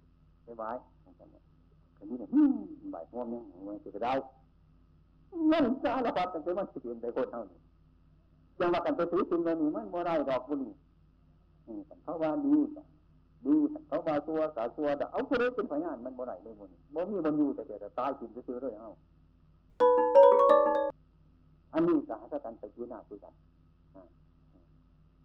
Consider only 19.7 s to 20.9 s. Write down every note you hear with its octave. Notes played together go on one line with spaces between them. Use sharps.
D#4 B4 B5
D#4
C#5 A#5
B4 B5
G#4
C#6
D#4 D5 D6
D#4
C#5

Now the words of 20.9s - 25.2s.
อันนี้สาธกันไปยืนหน้าคุยกัน